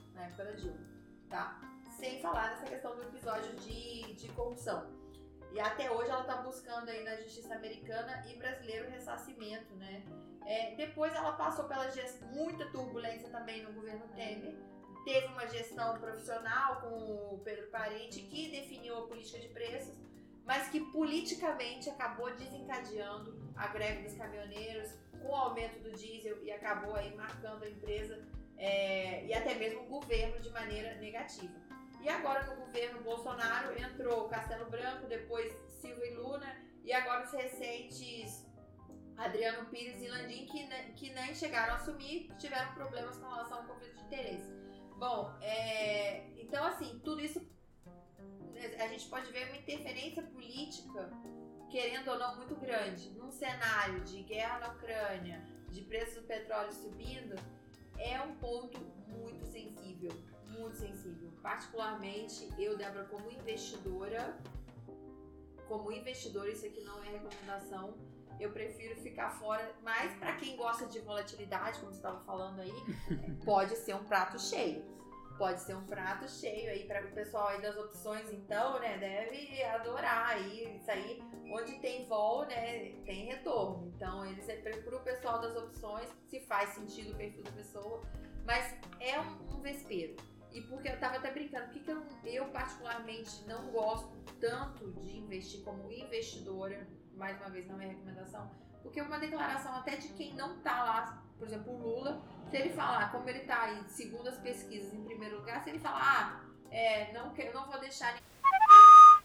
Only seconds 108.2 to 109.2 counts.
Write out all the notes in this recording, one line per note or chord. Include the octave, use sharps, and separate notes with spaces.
C#6
G5
A5
D#6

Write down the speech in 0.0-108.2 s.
na época da Dilma, tá? Sem falar nessa questão do episódio de, de corrupção. E até hoje ela está buscando aí na justiça americana e brasileiro ressarcimento, né? É, depois ela passou pela gest... muita turbulência também no governo Temer. Teve uma gestão profissional com o Pedro Parente que definiu a política de preços, mas que politicamente acabou desencadeando a greve dos caminhoneiros, com o aumento do diesel e acabou aí marcando a empresa é, e até mesmo o governo de maneira negativa. E agora no governo Bolsonaro entrou Castelo Branco, depois Silva e Luna e agora os recentes Adriano Pires e Landim que, que nem chegaram a assumir, tiveram problemas com relação ao conflito de interesse. Bom, é, então assim, tudo isso a gente pode ver uma interferência política querendo ou não, muito grande, num cenário de guerra na Ucrânia, de preços do petróleo subindo, é um ponto muito sensível, muito sensível. Particularmente, eu, Débora, como investidora, como investidora, isso aqui não é recomendação, eu prefiro ficar fora, mas para quem gosta de volatilidade, como você estava falando aí, pode ser um prato cheio pode ser um prato cheio aí para o pessoal aí das opções, então, né? Deve adorar aí isso aí. Onde tem vol, né? Tem retorno. Então, eles é para o pessoal das opções, se faz sentido o perfil da pessoa, mas é um, um vespeiro. E porque eu tava até brincando, porque que eu, eu particularmente não gosto tanto de investir como investidora, mais uma vez não é recomendação, porque uma declaração até de quem não tá lá por exemplo, o Lula, se ele falar, como ele está aí, segundo as pesquisas, em primeiro lugar, se ele falar, ah, é, não, eu não vou deixar